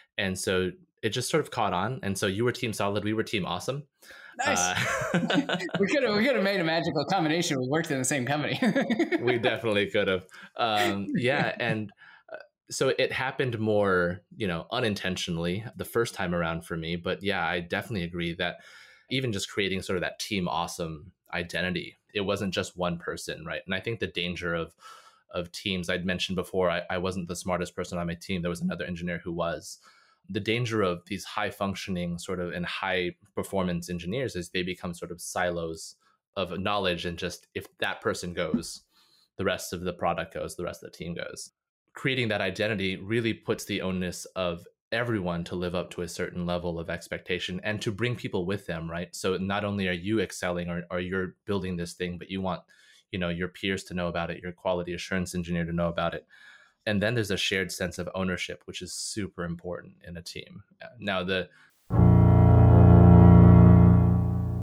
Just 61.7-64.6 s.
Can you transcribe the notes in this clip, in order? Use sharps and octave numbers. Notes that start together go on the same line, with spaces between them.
A#1 F2